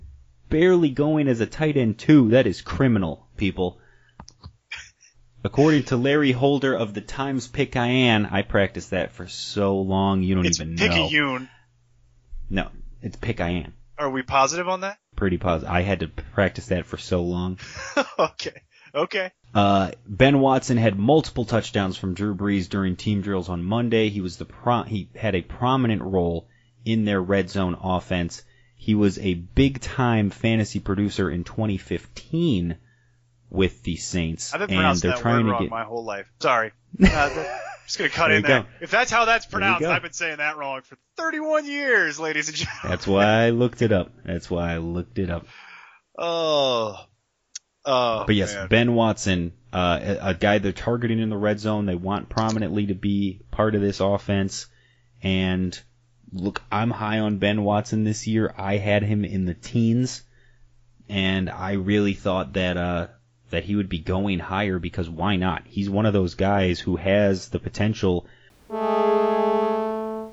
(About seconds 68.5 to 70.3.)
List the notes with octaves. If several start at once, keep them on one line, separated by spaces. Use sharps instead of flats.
G#3 A3 G#4